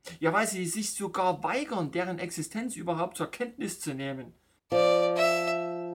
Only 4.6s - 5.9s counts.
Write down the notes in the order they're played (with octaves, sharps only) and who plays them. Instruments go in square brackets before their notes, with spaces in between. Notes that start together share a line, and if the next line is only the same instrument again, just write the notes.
[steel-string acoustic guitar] F3 [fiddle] D5
[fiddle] E5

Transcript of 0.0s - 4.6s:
Ja, weil sie sich sogar weigern, deren Existenz überhaupt zur Kenntnis zu nehmen.